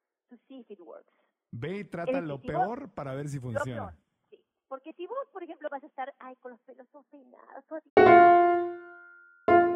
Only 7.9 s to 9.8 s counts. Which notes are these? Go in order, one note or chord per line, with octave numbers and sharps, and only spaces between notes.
F#4
F4
F4